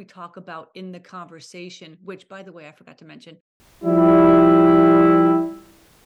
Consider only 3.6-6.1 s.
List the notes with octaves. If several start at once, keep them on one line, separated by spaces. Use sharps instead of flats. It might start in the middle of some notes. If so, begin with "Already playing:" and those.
F3 G3 E4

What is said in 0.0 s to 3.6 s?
we talk about in the conversation, which by the way, I forgot to mention,